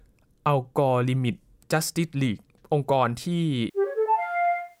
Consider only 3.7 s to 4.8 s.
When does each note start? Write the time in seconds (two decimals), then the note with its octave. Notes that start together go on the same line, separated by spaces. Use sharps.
3.76 G4
3.86 C#5
3.96 A4
4.06 A5
4.17 F5